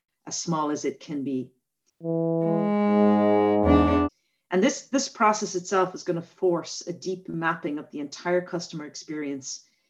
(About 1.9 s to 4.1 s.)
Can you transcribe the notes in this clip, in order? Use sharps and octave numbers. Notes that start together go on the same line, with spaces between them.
E3
G#3
G#2
E2 D4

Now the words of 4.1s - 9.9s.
And this, this process itself is going to force a deep mapping of the entire customer experience